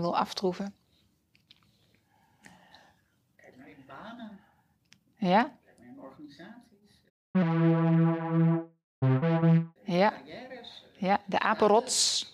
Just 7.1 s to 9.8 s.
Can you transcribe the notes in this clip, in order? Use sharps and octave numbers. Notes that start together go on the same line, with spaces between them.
F#3
E3
C3
E3
E3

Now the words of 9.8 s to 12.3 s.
Ja. Carrières. Ja, de apenrots.